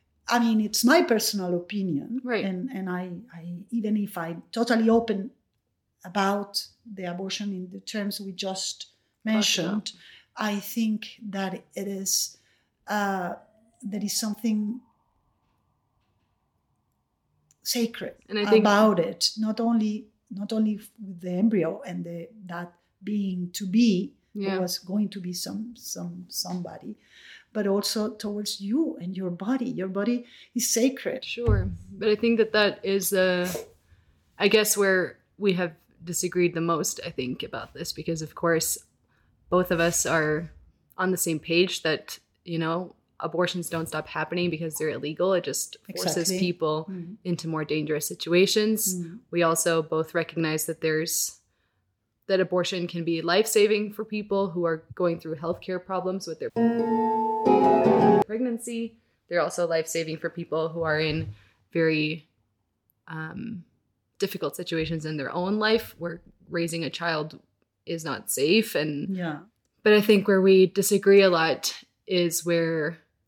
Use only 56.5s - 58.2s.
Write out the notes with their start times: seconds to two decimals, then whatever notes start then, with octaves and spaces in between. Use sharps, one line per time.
56.56 A#3
56.79 A4
57.45 G3 C4 F#4 G#4
57.61 F2 F4 E5
57.84 D3 A3 B3 D4 G4 G#4
57.99 F2 F#3 F#4 G#4 G5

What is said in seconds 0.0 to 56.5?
I mean, it's my personal opinion, right? And and I, I even if I totally open about the abortion in the terms we just mentioned, I think that it is uh, there is something sacred about it. Not only not only with the embryo and the that being to be yeah. was going to be some some somebody, but also towards you and your body. Your body is sacred. Sure, but I think that that is, uh, I guess, where we have disagreed the most, I think, about this because, of course, both of us are on the same page that, you know, abortions don't stop happening because they're illegal. It just forces exactly. people mm. into more dangerous situations. Mm. We also both recognize that there's that abortion can be life-saving for people who are going through healthcare problems with their